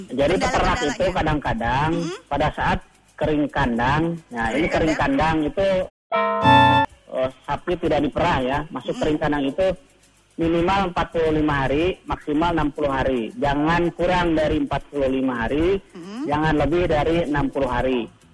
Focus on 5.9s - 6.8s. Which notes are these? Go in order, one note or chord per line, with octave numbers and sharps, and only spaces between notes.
G#3 A#4 E5
F#2 B2 C#4 A5